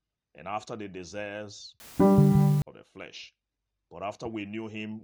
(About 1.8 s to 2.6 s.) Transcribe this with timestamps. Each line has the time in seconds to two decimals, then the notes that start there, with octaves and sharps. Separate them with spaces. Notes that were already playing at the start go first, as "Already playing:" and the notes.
1.99 G3 D4
2.18 D3
2.35 D3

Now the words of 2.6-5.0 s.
of the flesh. But after we knew him,